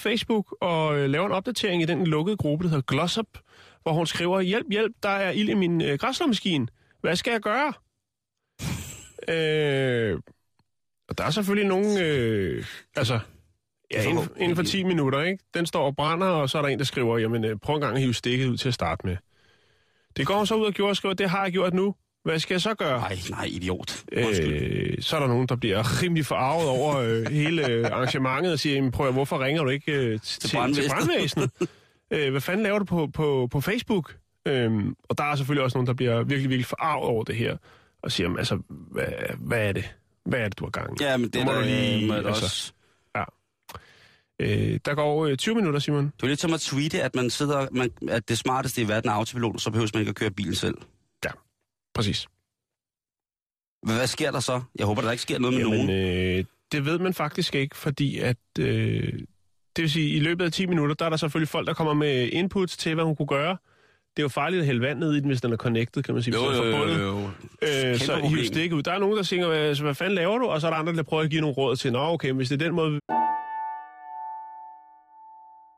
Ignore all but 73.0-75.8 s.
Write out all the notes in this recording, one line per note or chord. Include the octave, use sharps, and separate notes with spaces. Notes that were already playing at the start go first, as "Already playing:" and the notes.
F#5 A5 D6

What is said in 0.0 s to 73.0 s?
Facebook og øh, laver en opdatering i den lukkede gruppe, der hedder Glossop, hvor hun skriver, hjælp, hjælp, der er ild i min øh, græslåmaskine. Hvad skal jeg gøre? øh, og der er selvfølgelig nogen, øh, altså, ja, inden, inden for 10 minutter, ikke? Den står og brænder, og så er der en, der skriver, jamen øh, prøv en gang at hive stikket ud til at starte med. Det går så ud og gjorde og skriver, det har jeg gjort nu. Hvad skal jeg så gøre? Nej, nej, idiot. Undskyld. Øh, så er der nogen, der bliver rimelig forarvet over øh, hele øh, arrangementet og siger, jamen, prøv at, hvorfor ringer du ikke øh, til, til brandvæsenet?" brandvæsenet? øh, hvad fanden laver du på, på, på Facebook? Øhm, og der er selvfølgelig også nogen, der bliver virkelig, virkelig forarvet over det her, og siger, jamen, altså, hvad, hvad er det? Hvad er det, du har gang i? Ja, men det Nu er må der du lige, må altså- også... Øh, der går øh, 20 minutter, Simon. Det er lidt som at tweete, at man sidder, man, at det smarteste i verden er autopilot, så behøver man ikke at køre bilen selv. Ja, præcis. Hvad, sker der så? Jeg håber, der ikke sker noget med Jamen, nogen. øh, det ved man faktisk ikke, fordi at... Øh, det vil sige, i løbet af 10 minutter, der er der selvfølgelig folk, der kommer med inputs til, hvad hun kunne gøre. Det er jo farligt at hælde vand ned i den, hvis den er connected, kan man sige. hvis den er forbundet. jo. Øh, så problem. hiv stik ud. Der er nogen, der siger, hvad, hvad fanden laver du? Og så er der andre, der prøver at give nogle råd til, nå okay, hvis det er den måde,